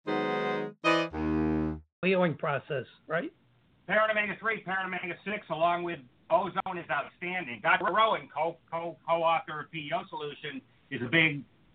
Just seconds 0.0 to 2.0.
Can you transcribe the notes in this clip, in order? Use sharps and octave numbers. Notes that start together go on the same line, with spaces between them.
D#3 F#3 G#3 B3 D#4 C5
E3 E4 C5 D5 D#5
D#2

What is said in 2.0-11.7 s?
healing process, right? Parent omega three, parent omega six, along with ozone is outstanding. Dr. Rowen, co co co-author of PEO Solution, is a big